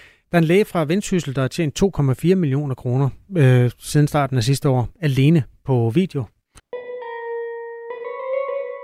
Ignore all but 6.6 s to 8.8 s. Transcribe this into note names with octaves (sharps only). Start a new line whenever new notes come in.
B4
A#4
B4
C#5
C5
C#5
B4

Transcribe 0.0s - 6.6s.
Der er en læge fra Vendsyssel, der har tjent 2,4 millioner kroner øh, siden starten af sidste år, alene på video.